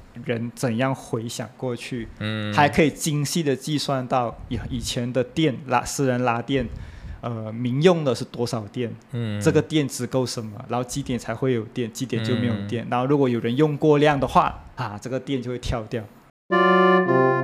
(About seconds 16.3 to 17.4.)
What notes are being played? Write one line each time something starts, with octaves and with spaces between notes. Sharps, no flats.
F#3 F4 D5
C3 F4